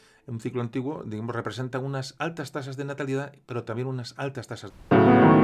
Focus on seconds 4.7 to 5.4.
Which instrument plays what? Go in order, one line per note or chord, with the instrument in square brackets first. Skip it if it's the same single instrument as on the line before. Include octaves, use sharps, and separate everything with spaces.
[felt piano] A2 C#3 [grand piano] F#3
[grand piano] B3
[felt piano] A2 [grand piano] D#3